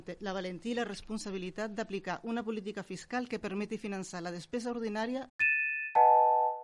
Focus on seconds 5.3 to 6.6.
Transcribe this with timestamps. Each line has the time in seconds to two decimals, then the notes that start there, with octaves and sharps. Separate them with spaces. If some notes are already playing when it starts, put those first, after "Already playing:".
5.40 A6 D#7 E7
5.95 B4 D#5 F#5 G#5 A5